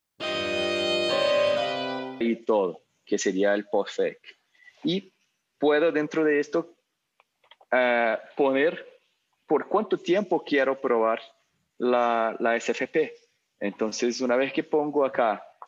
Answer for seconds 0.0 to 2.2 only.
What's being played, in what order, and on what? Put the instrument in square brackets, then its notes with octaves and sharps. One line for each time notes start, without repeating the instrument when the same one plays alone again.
[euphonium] G2 [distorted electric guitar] F4 G5 [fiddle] D#5
[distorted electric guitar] B3 G4 [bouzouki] D4 C5 C#5
[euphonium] C3 [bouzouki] G4 F5 [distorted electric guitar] B4